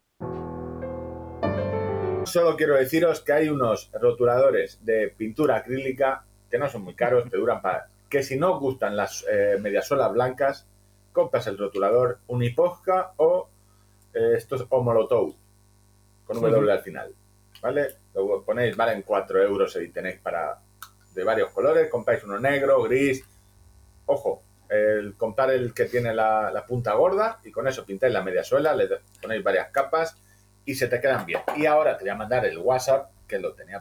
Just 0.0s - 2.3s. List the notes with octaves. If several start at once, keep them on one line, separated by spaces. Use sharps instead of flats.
E1 E2 B2
C5
G1 G2 F#3 A3 D5
C5
A4
G4
F#4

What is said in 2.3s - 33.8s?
solo quiero deciros que hay unos rotuladores de pintura acrílica que no son muy caros, te duran para... Que si no os gustan las eh, mediasuelas blancas, compras el rotulador Uniposca o eh, estos o Molotov, con W Ujú. al final. ¿Vale? Lo ponéis, valen 4 euros y tenéis para de varios colores, compráis uno negro, gris. Ojo, el comprar el que tiene la, la punta gorda y con eso pintáis la media suela, le ponéis varias capas y se te quedan bien. Y ahora te voy a mandar el WhatsApp, que lo tenía